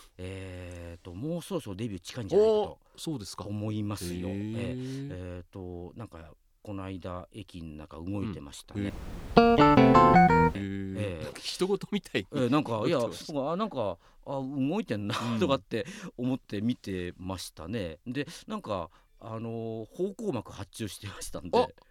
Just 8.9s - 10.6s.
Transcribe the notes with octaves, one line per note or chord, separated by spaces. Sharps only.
A#3
D3 D4 A4
C3 A3 B3 C4
D#2 B2 C4 F4 A4 C6
F3 F#5
E2 A#4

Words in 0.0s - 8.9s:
えっ、ともうそろそろデビュー近いんじゃないかおとそうですか。思いますよ。へえーえーとなんかこの間駅の中動いてましたへね。